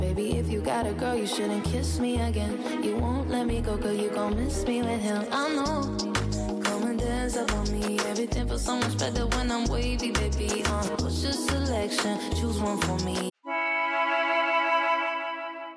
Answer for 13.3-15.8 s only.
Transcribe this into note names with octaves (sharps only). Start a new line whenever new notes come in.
C#4 E4 B5